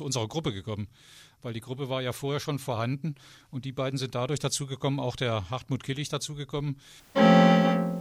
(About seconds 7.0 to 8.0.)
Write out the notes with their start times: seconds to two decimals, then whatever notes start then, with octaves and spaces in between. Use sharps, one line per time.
7.15 F3 A3 A#3 C4 C#4 G4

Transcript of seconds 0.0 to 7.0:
unserer Gruppe gekommen. Weil die Gruppe war ja vorher schon vorhanden und die beiden sind dadurch dazugekommen, auch der Hartmut Killig dazugekommen,